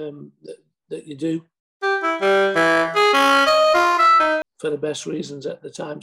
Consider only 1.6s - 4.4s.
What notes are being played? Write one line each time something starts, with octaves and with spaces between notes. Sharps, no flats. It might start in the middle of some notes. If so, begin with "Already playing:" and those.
G4
E4
G3
E3
G#4
C#4
D#5
F4
E5
D#4